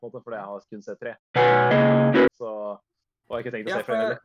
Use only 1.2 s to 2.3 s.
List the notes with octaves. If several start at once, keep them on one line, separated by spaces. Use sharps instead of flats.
B2 B4 C#5 F#5 G#5
C#3 A#3 G#4 D#5
A#3 C#4 E4 F#4 A#4 B4